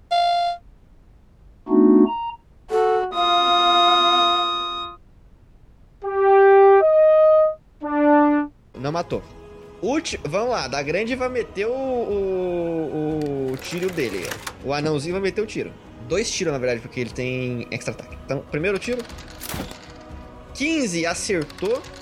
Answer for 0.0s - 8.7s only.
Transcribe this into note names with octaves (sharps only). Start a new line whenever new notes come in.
F5
A3 B3 D4 D#4 F#4
A#5
F#4 A4
F4 F5 D#6
G4
D#5
D4